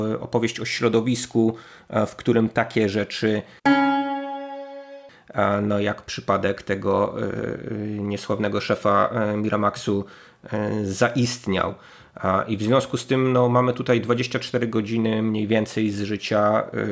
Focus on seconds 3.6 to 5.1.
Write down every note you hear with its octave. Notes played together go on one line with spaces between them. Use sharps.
C#4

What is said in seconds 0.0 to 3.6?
opowieść o środowisku, e, w którym takie rzeczy,